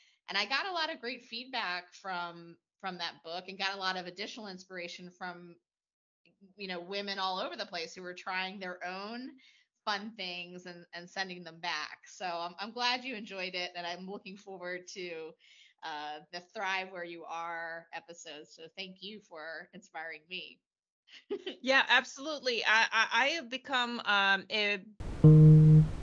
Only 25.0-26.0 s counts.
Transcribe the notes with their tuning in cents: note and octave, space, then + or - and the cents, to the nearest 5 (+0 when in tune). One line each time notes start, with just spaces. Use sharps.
D#3 -10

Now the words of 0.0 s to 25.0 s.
and i got a lot of great feedback from from that book and got a lot of additional inspiration from you know women all over the place who were trying their own fun things and and sending them back so i'm, I'm glad you enjoyed it and i'm looking forward to uh, the Thrive Where You Are episodes. So thank you for inspiring me. yeah, absolutely. I, I, I have become um, a